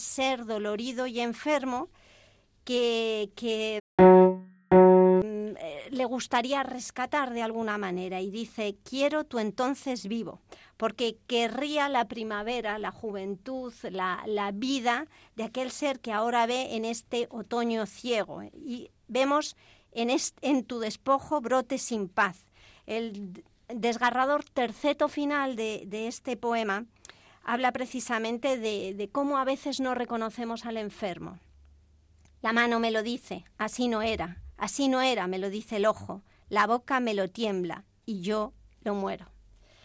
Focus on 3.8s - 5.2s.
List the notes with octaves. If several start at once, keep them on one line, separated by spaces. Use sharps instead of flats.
F#3
F#3